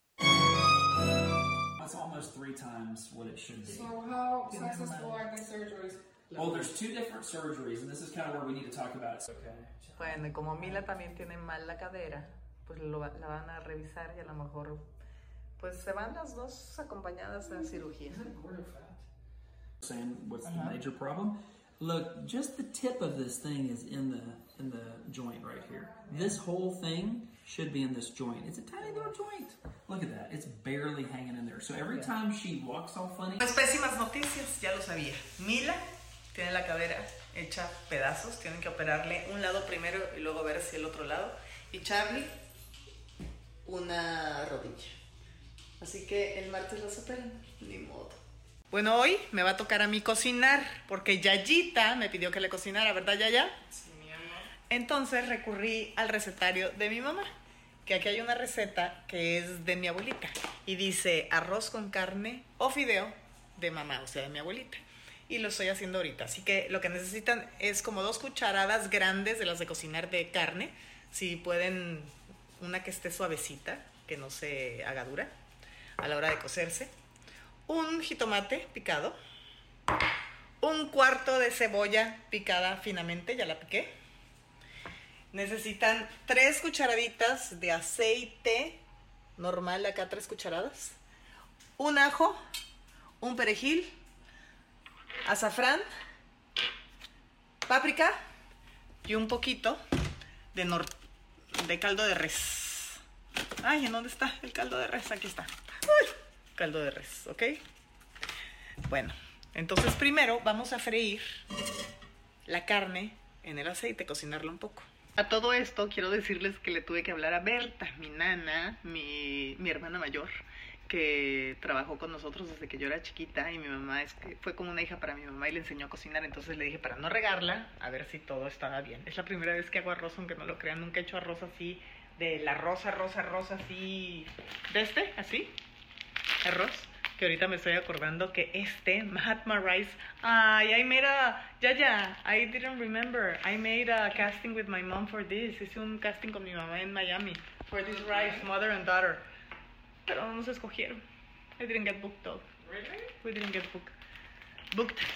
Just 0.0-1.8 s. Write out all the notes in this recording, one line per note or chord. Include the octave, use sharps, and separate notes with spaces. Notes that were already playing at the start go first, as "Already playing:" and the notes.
F#2 C#3 E3 C#6
D#6
F#2 D3 F#3 B3 E4 E6
D6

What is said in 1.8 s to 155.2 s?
It's almost three times what it should be. So how successful are the surgeries? Well, there's two different surgeries, and this is kind of where we need to talk about it. Okay. Bueno, como Mila también tiene mal la cadera, pues lo, la van a revisar y a lo mejor pues se van las dos acompañadas a cirugía. Saying what's the major problem? Look, just the tip of this thing is in the in the joint right here. This whole thing should be in this joint. It's a tiny little joint. Look at that. It's barely hanging in there. So every time she walks all funny, Las pésimas noticias, ya lo sabía. Mila Tiene la cadera hecha pedazos. Tienen que operarle un lado primero y luego ver si el otro lado. Y Charlie, una rodilla. Así que el martes los operan. Ni modo. Bueno, hoy me va a tocar a mí cocinar, porque Yayita me pidió que le cocinara, ¿verdad, Yaya? Sí, mi amor. Entonces recurrí al recetario de mi mamá, que aquí hay una receta que es de mi abuelita y dice arroz con carne o fideo de mamá, o sea, de mi abuelita. Y lo estoy haciendo ahorita, así que lo que necesitan es como dos cucharadas grandes de las de cocinar de carne, si pueden una que esté suavecita, que no se haga dura a la hora de cocerse, un jitomate picado, un cuarto de cebolla picada finamente, ya la piqué, Necesitan tres cucharaditas de aceite normal, acá tres cucharadas. Un ajo, un perejil, azafrán, páprica y un poquito de, de caldo de res. Ay, ¿en dónde está el caldo de res? Aquí está. Caldo de res, ¿ok? Bueno, entonces primero vamos a freír la carne en el aceite, cocinarla un poco. A todo esto quiero decirles que le tuve que hablar a Berta, mi nana, mi, mi hermana mayor, que trabajó con nosotros desde que yo era chiquita y mi mamá es que fue como una hija para mi mamá y le enseñó a cocinar, entonces le dije para no regarla, a ver si todo estaba bien. Es la primera vez que hago arroz, aunque no lo crean, nunca he hecho arroz así, de la rosa, rosa, rosa, así, de este, así, arroz que ahorita me estoy acordando que este Mahatma Rice ay I made a ya ya I didn't remember I made a casting with my mom for this hice un casting con mi mamá en Miami for this rice mother and daughter pero no nos escogieron I didn't get booked though Really? we didn't get booked booked